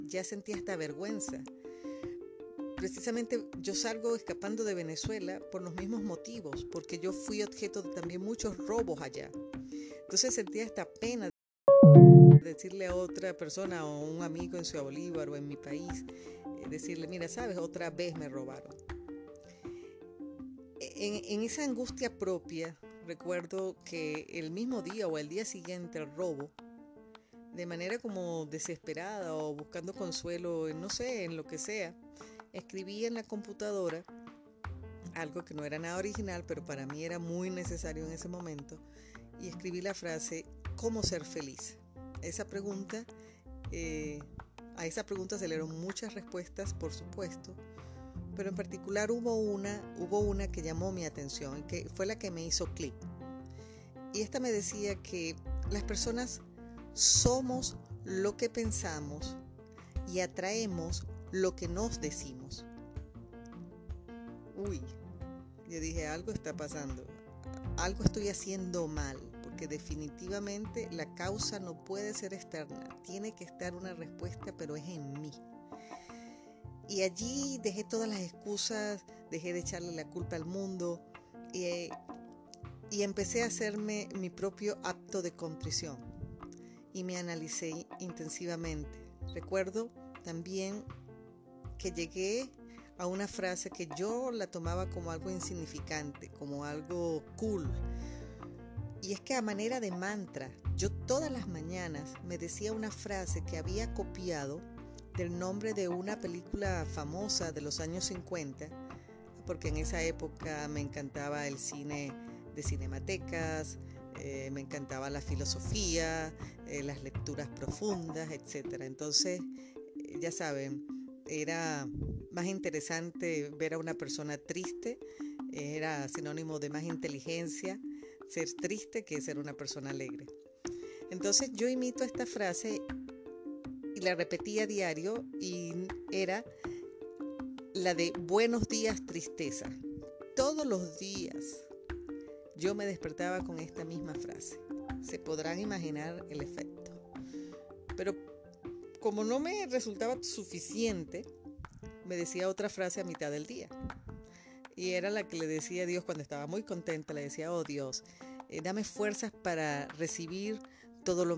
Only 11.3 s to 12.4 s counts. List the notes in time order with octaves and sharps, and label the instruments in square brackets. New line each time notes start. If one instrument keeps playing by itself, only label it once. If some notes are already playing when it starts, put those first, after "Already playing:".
[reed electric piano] C#5
[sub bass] D3
[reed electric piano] C3 F#3 F4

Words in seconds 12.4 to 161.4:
decirle a otra persona o un amigo en Ciudad Bolívar o en mi país, decirle, mira, sabes, otra vez me robaron. En, esa angustia propia, recuerdo que el mismo día o el día siguiente al robo, de manera como desesperada o buscando consuelo, no sé, en lo que sea, escribí en la computadora algo que no era nada original, pero para mí era muy necesario en ese momento, y escribí la frase, ¿cómo ser feliz? Esa pregunta, eh, a esa pregunta se le dieron muchas respuestas, por supuesto, pero en particular hubo una, hubo una que llamó mi atención, que fue la que me hizo clic. Y esta me decía que las personas somos lo que pensamos y atraemos lo que nos decimos. Uy, yo dije, algo está pasando, algo estoy haciendo mal que definitivamente la causa no puede ser externa, tiene que estar una respuesta, pero es en mí. Y allí dejé todas las excusas, dejé de echarle la culpa al mundo y, empecé a hacerme mi propio acto de contrición y me analicé intensivamente. Recuerdo también que llegué a una frase que yo la tomaba como algo insignificante, como algo cool, y es que a manera de mantra, yo todas las mañanas me decía una frase que había copiado del nombre de una película famosa de los años 50, porque en esa época me encantaba el cine de cinematecas, eh, me encantaba la filosofía, eh, las lecturas profundas, etc. Entonces, eh, ya saben, era más interesante ver a una persona triste, era sinónimo de más inteligencia, ser triste que ser una persona alegre. Entonces yo imito esta frase y la repetía a diario y era la de buenos días tristeza. Todos los días yo me despertaba con esta misma frase. Se podrán imaginar el efecto. Pero como no me resultaba suficiente, me decía otra frase a mitad del día. Y era la que le decía a Dios cuando estaba muy contenta, le decía, oh Dios, eh, dame fuerzas para recibir todo lo